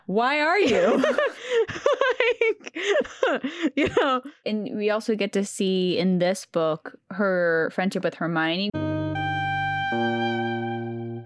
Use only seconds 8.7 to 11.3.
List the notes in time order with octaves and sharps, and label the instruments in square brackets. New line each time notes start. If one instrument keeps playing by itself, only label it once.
[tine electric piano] G1 [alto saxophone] D#4
[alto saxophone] G5
[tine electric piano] A#2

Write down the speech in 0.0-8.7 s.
Why are you? like, you know, and we also get to see in this book her friendship with Hermione